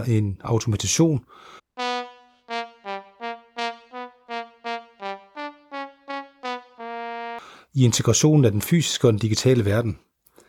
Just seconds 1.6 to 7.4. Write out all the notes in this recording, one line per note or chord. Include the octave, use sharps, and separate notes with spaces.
B3
A#3
G3
A#3
A#3
B3
A#3
A#3
G3
D4
C#4
C#4
B3
A#3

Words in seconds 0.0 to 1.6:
en automation